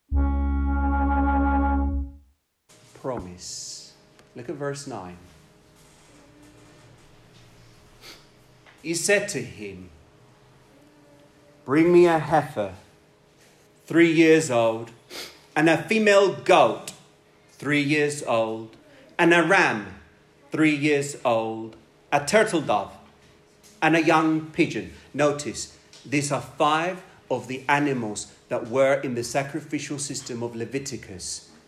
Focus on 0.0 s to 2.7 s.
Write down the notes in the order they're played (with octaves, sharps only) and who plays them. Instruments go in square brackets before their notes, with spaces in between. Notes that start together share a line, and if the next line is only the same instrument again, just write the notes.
[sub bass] C#2 [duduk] C#4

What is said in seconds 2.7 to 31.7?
promise. Look at verse 9. He said to him, Bring me a heifer, three years old, and a female goat, three years old, and a ram, three years old, a turtle dove, and a young pigeon. Notice, these are five of the animals that were in the sacrificial system of Leviticus.